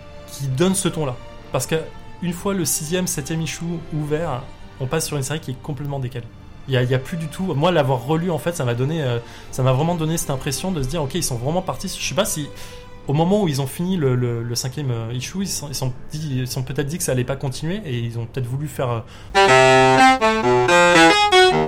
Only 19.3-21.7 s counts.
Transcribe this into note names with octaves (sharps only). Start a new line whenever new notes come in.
G3
C3
C4
A3
B2
F3
E3
G#4
F#4
D#2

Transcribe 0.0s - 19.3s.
qui donne ce ton là parce que une fois le sixième septième issue ouvert on passe sur une série qui est complètement décalée il y a, a plus du tout moi l'avoir relu en fait ça m'a donné euh, ça m'a vraiment donné cette impression de se dire ok ils sont vraiment partis je sais pas si au moment où ils ont fini le, le, le cinquième euh, issue, ils sont, ils sont, sont peut-être dit que ça allait pas continuer et ils ont peut-être voulu faire euh,